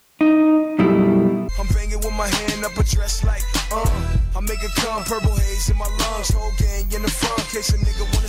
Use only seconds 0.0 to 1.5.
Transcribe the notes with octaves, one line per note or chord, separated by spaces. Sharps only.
D#4
F#2 B2 G3 A3 E4